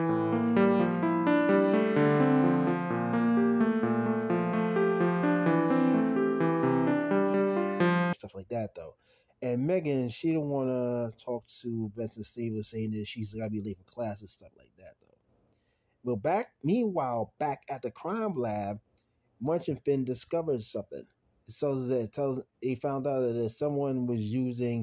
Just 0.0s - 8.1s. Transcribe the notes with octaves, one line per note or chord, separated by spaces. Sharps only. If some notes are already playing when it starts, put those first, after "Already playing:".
Already playing: E3
A2
A#3
G3
F3
E4
D4
G3
A3
D3
C4
F3
F3
A#2
A#3
G4
A3
A#2
A3
F3
A3
G4
F3
D4
E3
C4
A3
G4
E3
C3
D4
G3
G3
F4
F3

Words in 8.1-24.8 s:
stuff like that though. And Megan, she don't want to talk to Benson Stabler, saying that she's got to be late for class and stuff like that though. Well, back meanwhile, back at the crime lab, Munch and Fin discovered something. So that tells he found out that someone was using